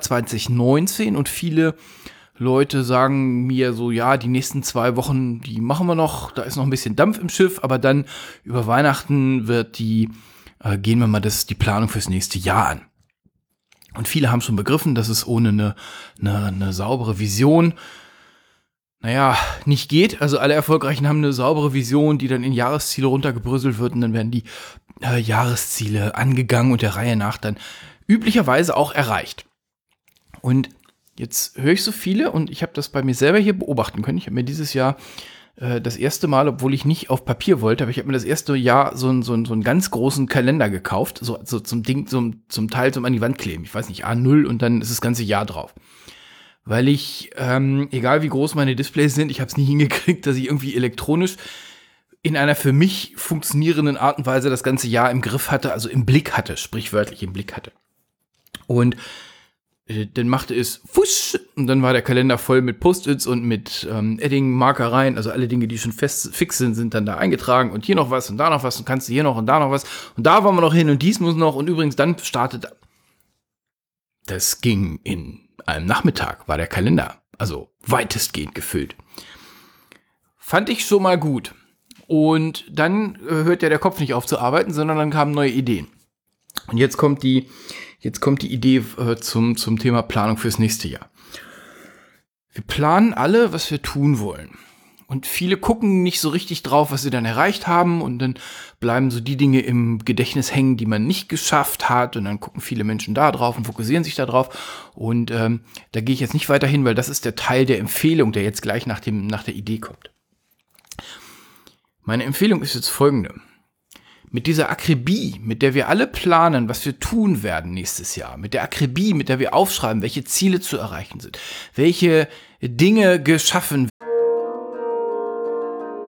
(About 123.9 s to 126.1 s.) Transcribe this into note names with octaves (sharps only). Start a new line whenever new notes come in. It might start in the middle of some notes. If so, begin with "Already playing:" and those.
D#3 A#3
F3
B3 D4
B2
A#3 D#4 A#4
G#3
D4 F4
D#3
F#3 D4 F4
D3
G#3 D#4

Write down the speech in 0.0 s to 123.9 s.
2019 und viele Leute sagen mir so, ja, die nächsten zwei Wochen, die machen wir noch, da ist noch ein bisschen Dampf im Schiff, aber dann über Weihnachten wird die, äh, gehen wir mal das, die Planung fürs nächste Jahr an. Und viele haben schon begriffen, dass es ohne eine, eine, eine saubere Vision, naja, nicht geht. Also alle Erfolgreichen haben eine saubere Vision, die dann in Jahresziele runtergebröselt wird und dann werden die äh, Jahresziele angegangen und der Reihe nach dann üblicherweise auch erreicht. Und jetzt höre ich so viele und ich habe das bei mir selber hier beobachten können. Ich habe mir dieses Jahr äh, das erste Mal, obwohl ich nicht auf Papier wollte, aber ich habe mir das erste Jahr so, ein, so, ein, so einen ganz großen Kalender gekauft, so, so zum Ding, zum, zum Teil zum an die Wand kleben. Ich weiß nicht, A0 und dann ist das ganze Jahr drauf. Weil ich, ähm, egal wie groß meine Displays sind, ich habe es nie hingekriegt, dass ich irgendwie elektronisch in einer für mich funktionierenden Art und Weise das ganze Jahr im Griff hatte, also im Blick hatte, sprichwörtlich im Blick hatte. Und dann machte es fusch und dann war der Kalender voll mit Post-its und mit ähm, Edding-Markereien, also alle Dinge, die schon fest fix sind, sind dann da eingetragen und hier noch was und da noch was und kannst du hier noch und da noch was und da wollen wir noch hin und dies muss noch und übrigens dann startet das ging in einem Nachmittag war der Kalender also weitestgehend gefüllt. Fand ich schon mal gut. Und dann äh, hört ja der Kopf nicht auf zu arbeiten, sondern dann kamen neue Ideen. Und jetzt kommt die Jetzt kommt die Idee äh, zum, zum Thema Planung fürs nächste Jahr. Wir planen alle, was wir tun wollen. Und viele gucken nicht so richtig drauf, was sie dann erreicht haben. Und dann bleiben so die Dinge im Gedächtnis hängen, die man nicht geschafft hat. Und dann gucken viele Menschen da drauf und fokussieren sich da drauf. Und ähm, da gehe ich jetzt nicht weiter hin, weil das ist der Teil der Empfehlung, der jetzt gleich nach, dem, nach der Idee kommt. Meine Empfehlung ist jetzt folgende mit dieser Akribie, mit der wir alle planen, was wir tun werden nächstes Jahr, mit der Akribie, mit der wir aufschreiben, welche Ziele zu erreichen sind, welche Dinge geschaffen